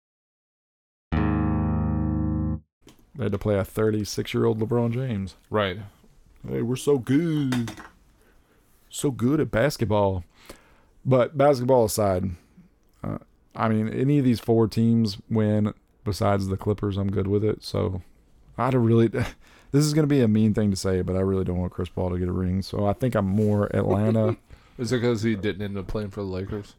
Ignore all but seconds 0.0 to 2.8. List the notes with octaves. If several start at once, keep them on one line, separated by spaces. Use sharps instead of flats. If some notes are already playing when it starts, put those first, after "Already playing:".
D#2 G#2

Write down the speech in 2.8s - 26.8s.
They had to play a 36 year old LeBron James. Right. Hey, we're so good. So good at basketball. But basketball aside, uh, I mean, any of these four teams win besides the Clippers, I'm good with it. So I don't really. This is going to be a mean thing to say, but I really don't want Chris Paul to get a ring. So I think I'm more Atlanta. Is it because he didn't end up playing for the Lakers?